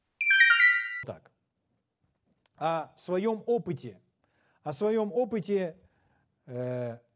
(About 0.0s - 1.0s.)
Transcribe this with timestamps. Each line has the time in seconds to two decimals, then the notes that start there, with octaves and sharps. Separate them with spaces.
0.21 D7
0.30 G6
0.40 A#6
0.50 F6
0.60 B6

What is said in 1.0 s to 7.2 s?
так, о своем опыте, о своем опыте,